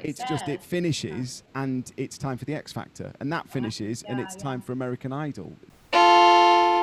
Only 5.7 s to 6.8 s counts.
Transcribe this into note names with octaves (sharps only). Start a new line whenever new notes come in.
F4 A4